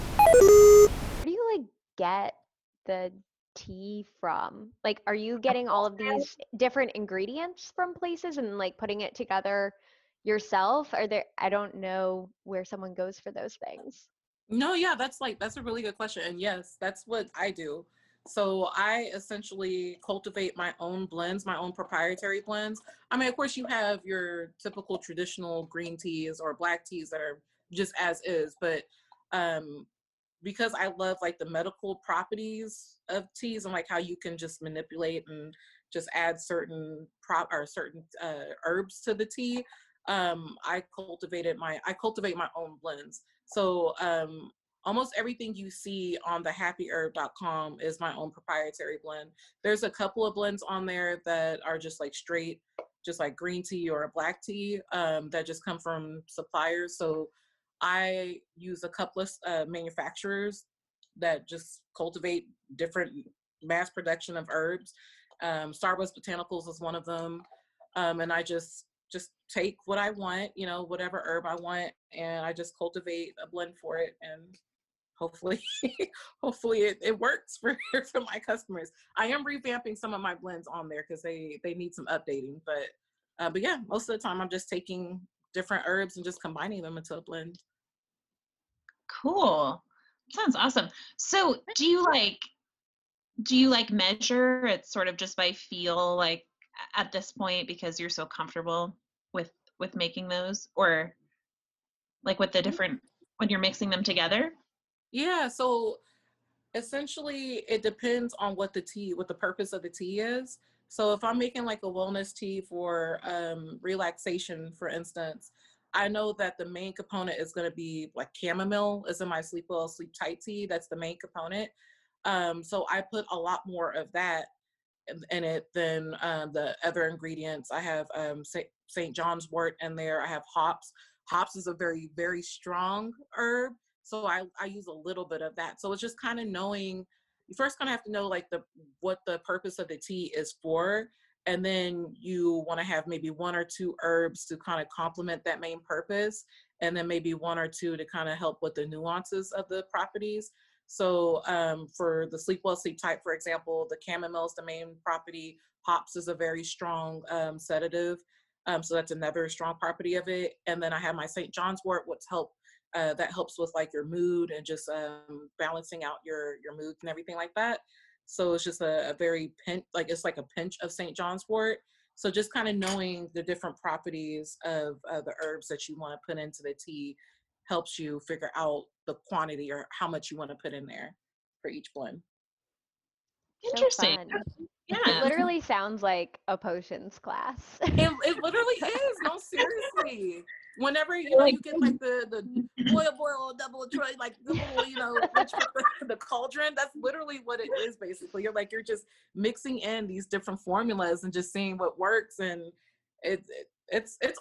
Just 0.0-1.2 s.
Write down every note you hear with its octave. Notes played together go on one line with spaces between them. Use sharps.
G#5
E5
B4
G4
G#4